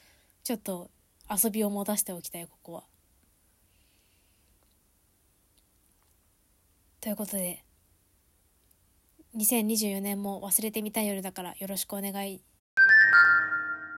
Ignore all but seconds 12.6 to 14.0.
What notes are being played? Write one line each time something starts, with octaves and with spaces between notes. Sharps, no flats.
G6
A6
A#6
F6
F6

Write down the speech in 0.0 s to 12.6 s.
ちょっと遊びを持たせておきたい、ここは。ということで、2024年も忘れてみたい夜だからよろしくお願い